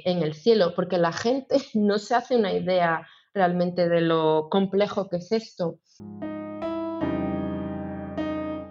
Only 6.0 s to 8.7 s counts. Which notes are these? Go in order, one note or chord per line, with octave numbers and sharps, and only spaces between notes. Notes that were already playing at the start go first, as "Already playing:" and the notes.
Already playing: G#2 F3 G#3
D#4
E4
F2 C#3 E3 G3 D#4
D#4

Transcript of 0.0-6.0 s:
en el cielo, porque la gente no se hace una idea realmente de lo complejo que es esto.